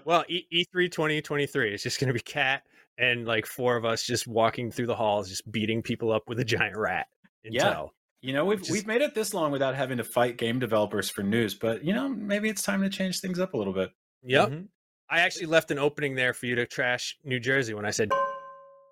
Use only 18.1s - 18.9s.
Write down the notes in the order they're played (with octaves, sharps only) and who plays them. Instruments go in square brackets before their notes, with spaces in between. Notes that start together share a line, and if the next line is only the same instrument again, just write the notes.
[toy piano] C#5 C6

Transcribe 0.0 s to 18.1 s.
Well, E E three twenty twenty three is just going to be Kat and like four of us just walking through the halls, just beating people up with a giant rat. Yeah. You know, we've we've made it this long without having to fight game developers for news, but you know, maybe it's time to change things up a little bit. Yep. Mm-hmm. I actually left an opening there for you to trash New Jersey when I said